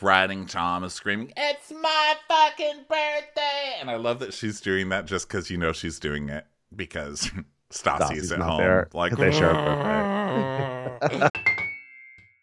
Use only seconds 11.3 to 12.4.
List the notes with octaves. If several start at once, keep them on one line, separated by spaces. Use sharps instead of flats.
E7
C7
C#7